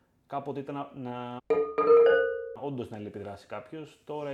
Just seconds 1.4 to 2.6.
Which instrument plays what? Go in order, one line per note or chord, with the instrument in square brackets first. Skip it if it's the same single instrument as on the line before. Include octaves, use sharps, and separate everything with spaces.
[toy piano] A4
A4
A#4
A4
C5